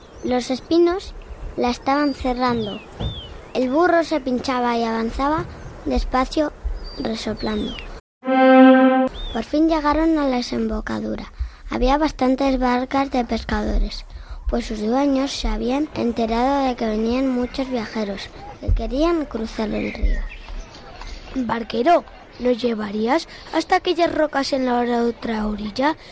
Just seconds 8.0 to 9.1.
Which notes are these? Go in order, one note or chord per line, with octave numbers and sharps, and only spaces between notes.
C4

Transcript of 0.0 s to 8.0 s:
Los espinos la estaban cerrando. El burro se pinchaba y avanzaba despacio, resoplando.